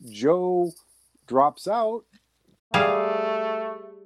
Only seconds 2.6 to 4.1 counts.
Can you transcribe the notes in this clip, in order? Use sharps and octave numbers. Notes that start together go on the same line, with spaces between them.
G3 A3 G#4 F5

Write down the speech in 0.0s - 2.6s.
joe drops out